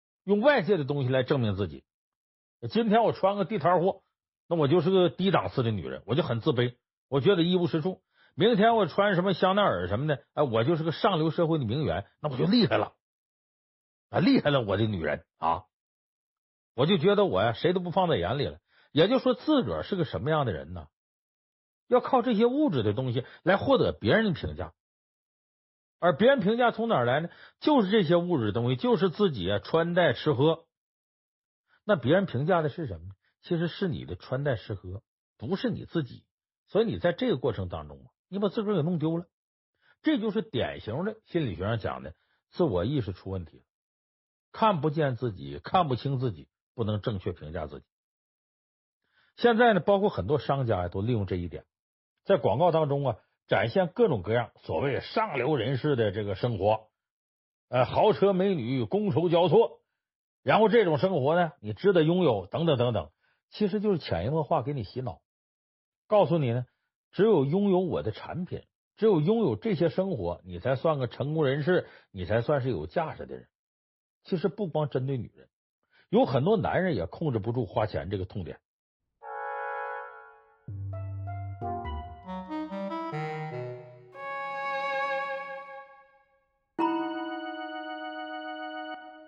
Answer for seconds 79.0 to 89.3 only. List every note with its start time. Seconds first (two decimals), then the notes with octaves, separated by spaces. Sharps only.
79.23 A4 B4 C#5 F5 F#5 G#5
80.68 G2
80.93 E5
81.27 F5
81.61 F#2 A#3 F4 G4
81.85 D2 B5
82.26 F#3
82.49 D#4
82.70 G3
82.90 E4
83.12 D#3
83.51 B2
84.16 C#5 G#5
86.79 D#4 E4 F#5 A#5 B5